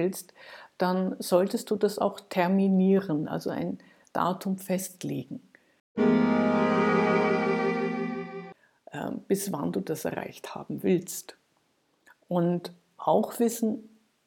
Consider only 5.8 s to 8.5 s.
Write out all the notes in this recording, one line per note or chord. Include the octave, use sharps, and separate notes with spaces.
G#2 F3 G#3 A3 B3 G4 A#4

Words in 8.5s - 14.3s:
ähm, bis wann du das erreicht haben willst. Und auch wissen,